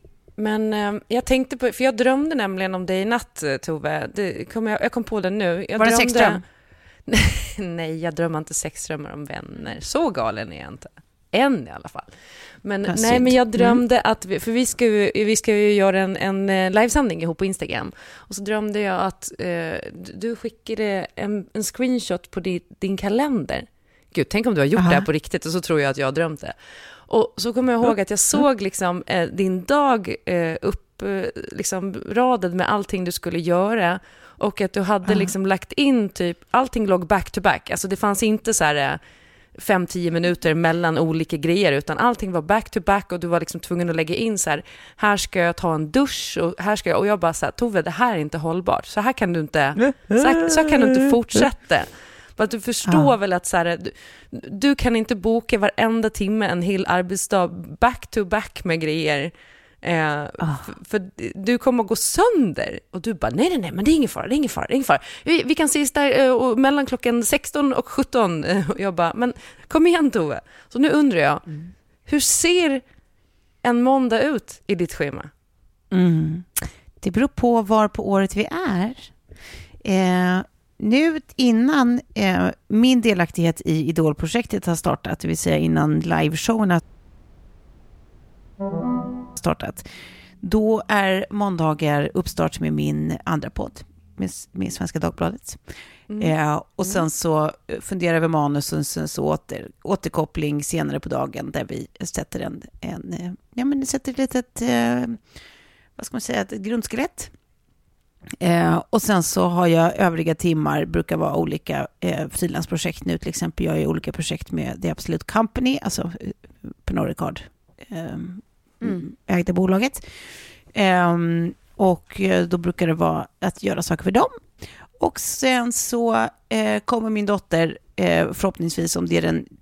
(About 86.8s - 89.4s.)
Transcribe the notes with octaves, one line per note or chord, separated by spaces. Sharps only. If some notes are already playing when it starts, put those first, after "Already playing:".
G3
E3
B3